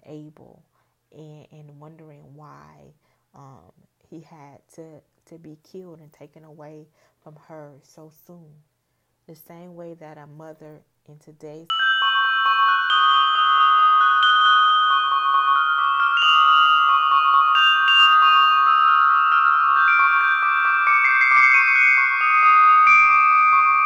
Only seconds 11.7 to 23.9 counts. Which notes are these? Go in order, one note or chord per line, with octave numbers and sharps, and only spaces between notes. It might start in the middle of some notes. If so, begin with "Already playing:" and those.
Already playing: E6 F#7
G6
C#6
C#6
C#6
F#6
D#6 G7
D#6
D#6
D#6
D#6
F#6
F#6 G7
F#6
F#6
C#6
C#6
C#6
F6
D6
F6
F7
D#6 F#7
D#6
D#6
C#6
C#6
C#6
G6 F7
G6
F7
D#6
C#6
C#6
E6
F6
D6
F6
C#6
G6
D7
C#6
G6
D6
D6
D6 C#7
G6 C7
C7
D6
C#7
C#6 D#7
F#6
C#6
D#6
D#6
D#6
D6 D7
D6
D6
C#6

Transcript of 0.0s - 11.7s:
Abel, and, and wondering why um, he had to, to be killed and taken away from her so soon. The same way that a mother in today's